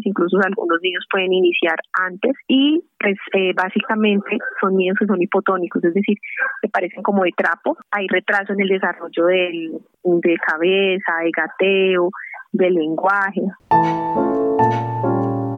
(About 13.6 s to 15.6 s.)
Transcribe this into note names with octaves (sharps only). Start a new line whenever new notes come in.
E3 A5
A3 C#4 F4
A#2 A5
G3 C#4 F4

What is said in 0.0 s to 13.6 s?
incluso algunos niños pueden iniciar antes y pues eh, básicamente son niños que son hipotónicos, es decir, se parecen como de trapo, hay retraso en el desarrollo del, de cabeza, de gateo, del lenguaje,